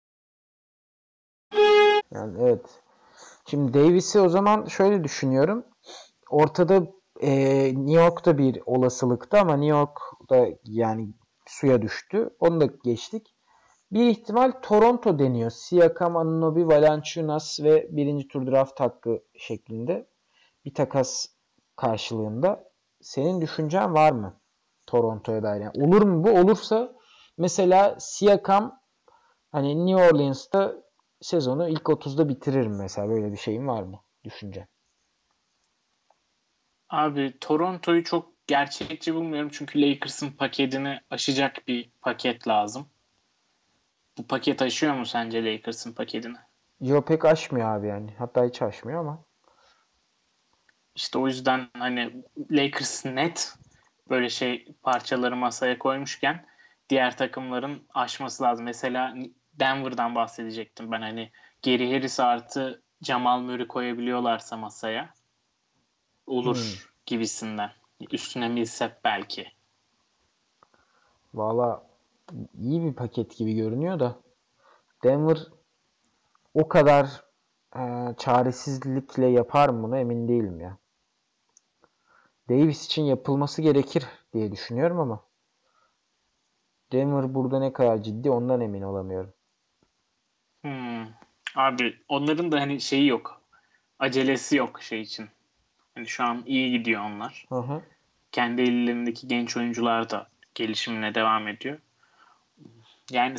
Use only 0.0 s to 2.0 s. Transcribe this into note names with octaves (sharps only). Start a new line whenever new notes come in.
G#4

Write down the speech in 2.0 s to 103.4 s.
yani evet. Şimdi Davis'i o zaman şöyle düşünüyorum. Ortada e, New York'ta bir olasılıktı ama New York'ta yani suya düştü. Onu da geçtik. Bir ihtimal Toronto deniyor. Siakam, Anunoby, Valanciunas ve birinci tur draft hakkı şeklinde bir takas karşılığında. Senin düşüncen var mı Toronto'ya dair? Yani olur mu bu? Olursa mesela Siakam hani New Orleans'ta sezonu ilk 30'da bitiririm mesela. Böyle bir şeyin var mı? Düşünce. Abi Toronto'yu çok gerçekçi bulmuyorum çünkü Lakers'ın paketini aşacak bir paket lazım. Bu paket aşıyor mu sence Lakers'ın paketini? Yok pek aşmıyor abi yani. Hatta hiç aşmıyor ama. İşte o yüzden hani Lakers net böyle şey parçaları masaya koymuşken diğer takımların aşması lazım. Mesela Denver'dan bahsedecektim ben hani Geri Harris artı Jamal Murray koyabiliyorlarsa masaya olur hmm. gibisinden. Üstüne Millsap belki. Valla iyi bir paket gibi görünüyor da Denver o kadar e, çaresizlikle yapar mı bunu emin değilim ya. Davis için yapılması gerekir diye düşünüyorum ama Denver burada ne kadar ciddi ondan emin olamıyorum. Hmm. Abi onların da hani şeyi yok. Acelesi yok şey için. Hani şu an iyi gidiyor onlar. Hı hı. Kendi ellerindeki genç oyuncular da gelişimine devam ediyor. Yani